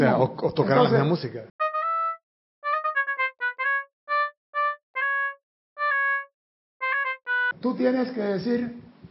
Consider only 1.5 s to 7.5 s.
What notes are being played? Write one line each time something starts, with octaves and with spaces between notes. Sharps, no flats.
D#5
D#5
E5
D5
D#5
D#5
C#5
C#5
C5
B4
C5
C#5
D5
D5
C5
C#5
D5
C#5
C5
C#5
C5
B4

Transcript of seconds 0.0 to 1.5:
sea, o- o tocar la misma música.